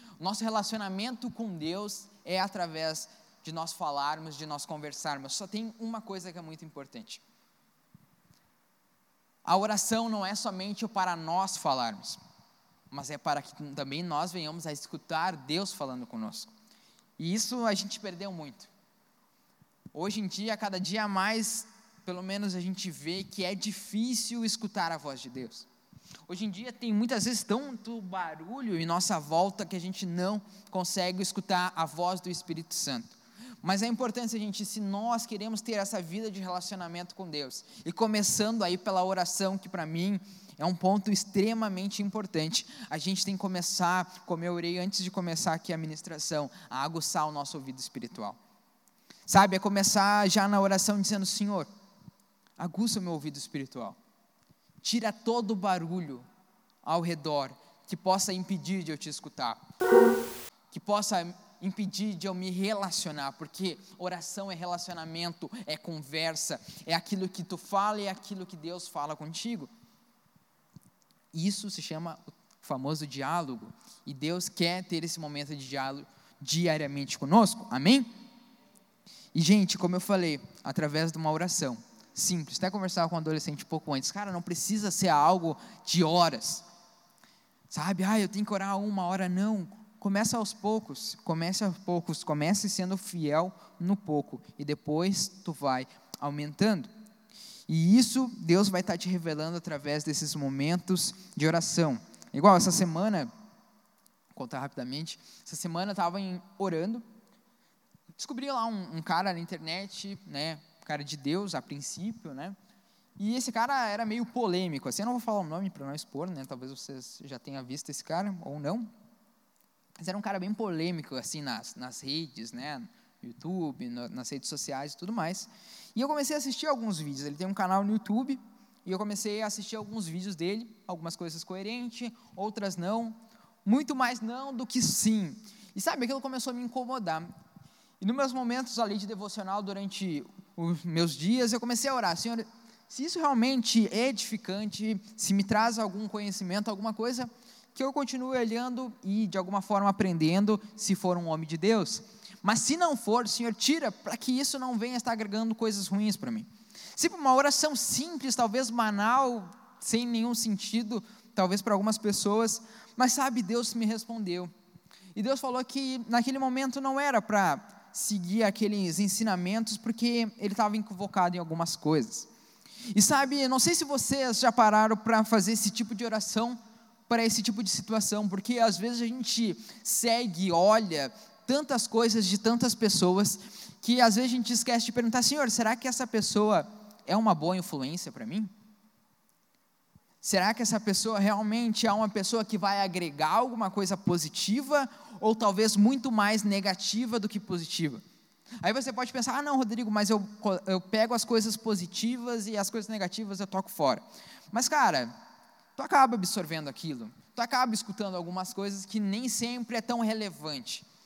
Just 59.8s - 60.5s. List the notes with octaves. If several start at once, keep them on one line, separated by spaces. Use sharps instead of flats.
A#3 F#4 G4 A#4 B4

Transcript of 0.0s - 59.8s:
Nosso relacionamento com Deus é através de nós falarmos, de nós conversarmos. Só tem uma coisa que é muito importante. A oração não é somente para nós falarmos, mas é para que também nós venhamos a escutar Deus falando conosco. E isso a gente perdeu muito. Hoje em dia, cada dia mais, pelo menos a gente vê que é difícil escutar a voz de Deus. Hoje em dia tem muitas vezes tanto barulho em nossa volta que a gente não consegue escutar a voz do Espírito Santo. Mas é importante a gente, se nós queremos ter essa vida de relacionamento com Deus, e começando aí pela oração, que para mim é um ponto extremamente importante, a gente tem que começar, como eu orei antes de começar aqui a ministração, a aguçar o nosso ouvido espiritual. Sabe, é começar já na oração dizendo: Senhor, aguça o meu ouvido espiritual tira todo o barulho ao redor que possa impedir de eu te escutar,